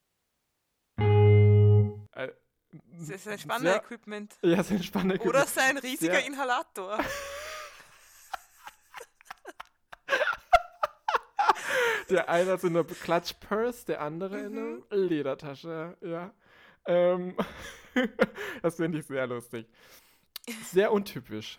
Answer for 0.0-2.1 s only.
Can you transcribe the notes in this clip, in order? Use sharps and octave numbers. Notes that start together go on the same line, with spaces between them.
G#2 G#4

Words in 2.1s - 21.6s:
Äh, das ist ein Spanner-Equipment. Ja, sein Spanner-Equipment. Oder sein riesiger sehr Inhalator. der eine hat so eine Klatschpurse, der andere mhm. in einer. Ledertasche, ja. Ähm, das finde ich sehr lustig. Sehr untypisch.